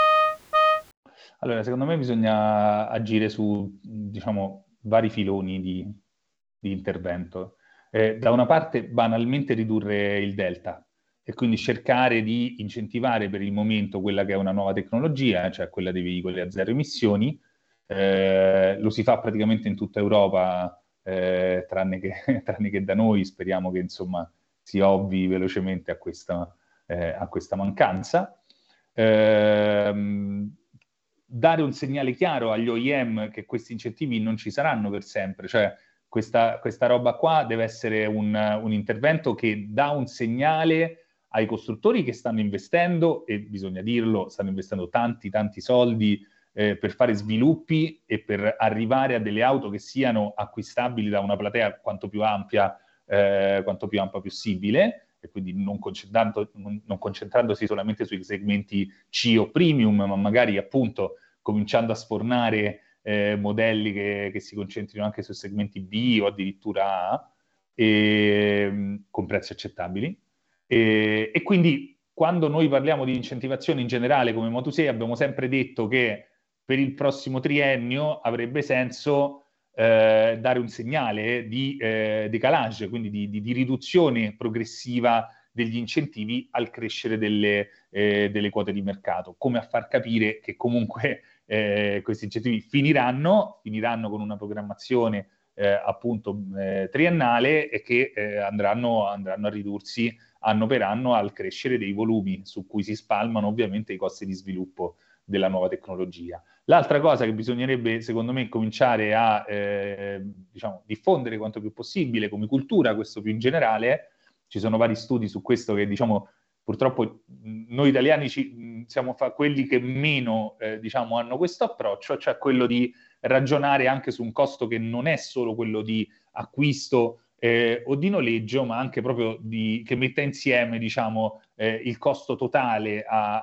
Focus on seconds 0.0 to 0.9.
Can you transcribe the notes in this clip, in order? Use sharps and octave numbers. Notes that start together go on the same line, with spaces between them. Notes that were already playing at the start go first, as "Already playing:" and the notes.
Already playing: D#5
D#5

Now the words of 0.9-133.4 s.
Allora, secondo me bisogna agire su, diciamo, vari filoni di, di intervento. Eh, da una parte, banalmente ridurre il delta, e quindi cercare di incentivare per il momento quella che è una nuova tecnologia, cioè quella dei veicoli a zero emissioni. Eh, lo si fa praticamente in tutta Europa, eh, tranne, che, tranne, che, da noi, speriamo che insomma si ovvi velocemente a questa, eh, a questa mancanza. Ehm, dare un segnale chiaro agli OEM che questi incentivi non ci saranno per sempre, cioè questa, questa roba qua deve essere un, un intervento che dà un segnale ai costruttori che stanno investendo, e bisogna dirlo, stanno investendo tanti, tanti soldi eh, per fare sviluppi e per arrivare a delle auto che siano acquistabili da una platea quanto più ampia, eh, quanto più ampia possibile, e quindi non, non concentrandosi solamente sui segmenti C o premium, ma magari appunto cominciando a sfornare eh, modelli che, che, si concentrino anche sui segmenti B o addirittura A, e, con prezzi accettabili. E, e quindi quando noi parliamo di incentivazione in generale come Motu6 abbiamo sempre detto che per il prossimo triennio avrebbe senso eh, dare un segnale di eh, decalage, quindi di, di, di, riduzione progressiva degli incentivi al crescere delle, eh, delle, quote di mercato, come a far capire che comunque eh, questi incentivi finiranno, finiranno con una programmazione eh, appunto eh, triennale e che andranno, andranno a ridursi anno per anno al crescere dei volumi su cui si spalmano ovviamente i costi di sviluppo della nuova tecnologia. L'altra cosa che bisognerebbe, secondo me, cominciare a eh, diciamo, diffondere quanto più possibile come cultura, questo più in generale, ci sono vari studi su questo che, diciamo, purtroppo noi italiani ci, siamo fa- quelli che meno, eh, diciamo, hanno questo approccio, cioè quello di ragionare anche su un costo che non è solo quello di acquisto eh, o di noleggio, ma anche proprio di, che metta insieme diciamo, eh, il costo totale a,